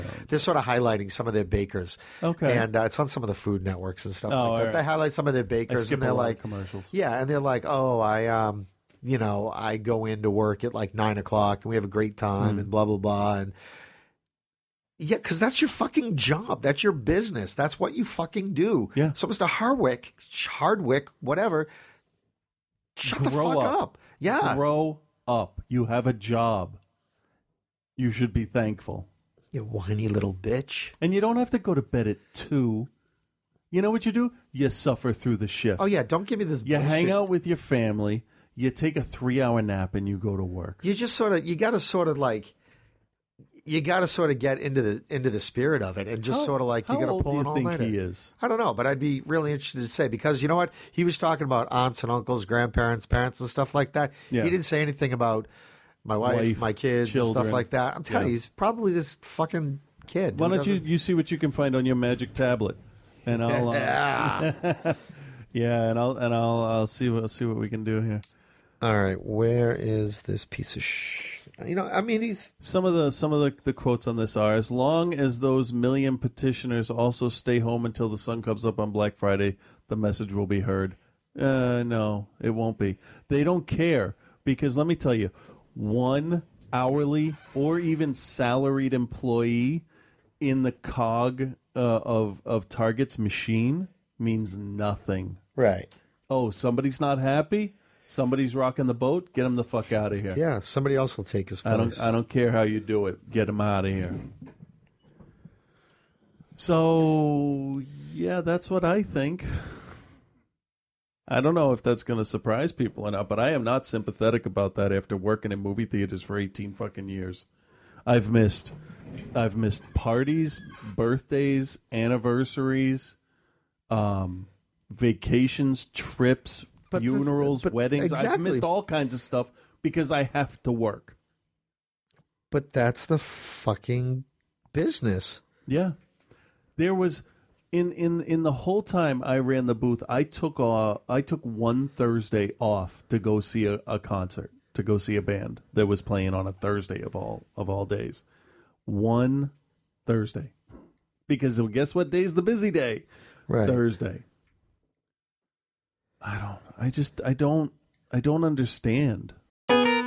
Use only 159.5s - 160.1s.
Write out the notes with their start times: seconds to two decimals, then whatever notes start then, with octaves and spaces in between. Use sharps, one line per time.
159.69 B3 G#4
159.85 A#4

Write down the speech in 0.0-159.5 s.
don't- they're sort of highlighting some of their bakers. Okay. And uh, it's on some of the food networks and stuff Oh, like that. right. They highlight some of their bakers and they're a lot of like commercials. Yeah, and they're like, Oh, I um you know, I go into work at like nine o'clock and we have a great time Mm. and blah blah blah and yeah, because that's your fucking job. That's your business. That's what you fucking do. Yeah. So, Mr. Hardwick, Hardwick, whatever, shut the fuck up. Yeah. grow up. You have a job. You should be thankful. You whiny little bitch. And you don't have to go to bed at two. You know what you do? You suffer through the shift. Oh, yeah. Don't give me this You hang out with your family. You take a three-hour nap and you go to work. You just sort of, you got to sort of like, you got to sort of get into the into the spirit of it and just How- sort of like you got to pull an all nighter. he is? I don't know, but I'd be really interested to say because you know what he was talking about aunts and uncles, grandparents, parents, and stuff like that. Yeah. He didn't say anything about my wife, Wife, my kids, children. stuff like that. I'm telling Yeah. you, he's probably this fucking kid. Why don't you you see what you can find on your magic tablet, and I'll uh, Yeah. yeah, and I'll and I'll I'll see what I'll see what we can do here. All right, where is this piece of sh? You know, I mean, he's Some of the some of the, the quotes on this are as long as those million petitioners also stay home until the sun comes up on Black Friday, the message will be heard. Uh, no, it won't be. They don't care because let me tell you, one hourly or even salaried employee in the cog uh, of of Target's machine means nothing. right. Oh, somebody's not happy. Somebody's rocking the boat. Get him the fuck out of here. Yeah, somebody else will take his place. I don't. I don't care how you do it. Get him out of here. So yeah, that's what I think. I don't know if that's going to surprise people or not, but I am not sympathetic about that after working in movie theaters for eighteen fucking years. I've missed, I've missed parties, birthdays, anniversaries, um, vacations, trips, But the- funerals, but weddings. I've missed all kinds of stuff because I have to work. But that's the fucking business. Yeah. There was in in in the whole time I ran the booth, I took uh, I took one Thursday off to go see a, a concert, to go see a band that was playing on a Thursday of all of all days. One Thursday, because guess what day's the busy day? Right. Thursday. I don't. I just. I don't. I don't understand